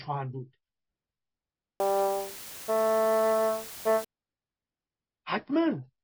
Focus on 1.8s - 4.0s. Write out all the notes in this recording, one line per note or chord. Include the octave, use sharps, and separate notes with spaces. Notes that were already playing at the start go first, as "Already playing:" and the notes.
Already playing: G3
A3
A3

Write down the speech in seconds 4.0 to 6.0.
حتما.